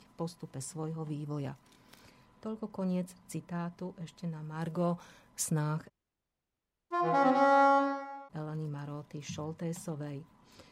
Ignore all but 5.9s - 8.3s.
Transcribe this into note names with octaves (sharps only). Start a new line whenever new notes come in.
F4
E3
C#4
C4
C#4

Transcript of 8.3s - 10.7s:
Eleny Maroty Šoltésovej.